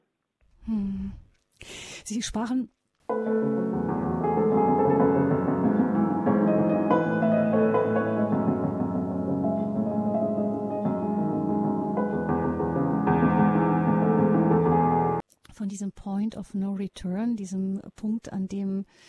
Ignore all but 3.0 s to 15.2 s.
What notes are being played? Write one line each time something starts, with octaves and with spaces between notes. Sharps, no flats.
A3 B4
A3
C#3
F#3
E2
E2
E2
F#4
A3 G#4
G#3 A4
F#2
G#4
F#2
A4
C#3
A4
F#2 B4
C#3
F#2
F#2
G#2
G#2
E3
E3
G#2 C#5
E3 D#5
G#2
E3 D#5
E3 B4
A2
A2 E5
D#5
E3
A3 C#5
A2 B4
A2
C#5
A2
G#3 D#5
F#2
F#2
F#2
F#2
F#2
F#2
C#3
G#3 E5
G#3
A2
D#5
G#3
A2 D#5
E5
G#3 D#5
G#3 D#5
G#3
G#3 D#5
F#2
G#3
D#3
F#2
G#3
F#2
G#3
G#3 B4
E2
E2
E2
E2
C#3
G#3
E2
G#2
G#2
E3
E3
G#2
A3
G#2
E3
E2 A4
E2
G#4
B2
G#4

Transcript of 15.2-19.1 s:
von diesem Point of No Return, diesem Punkt, an dem